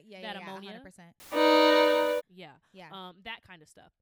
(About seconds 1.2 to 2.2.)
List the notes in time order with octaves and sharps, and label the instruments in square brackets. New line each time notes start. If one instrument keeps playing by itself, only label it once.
[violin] D#4 [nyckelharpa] B4 D5